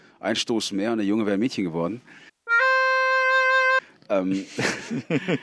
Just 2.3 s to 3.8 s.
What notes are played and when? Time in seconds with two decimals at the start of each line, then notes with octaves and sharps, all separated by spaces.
2.49 A#4
2.60 C5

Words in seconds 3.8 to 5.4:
Ähm,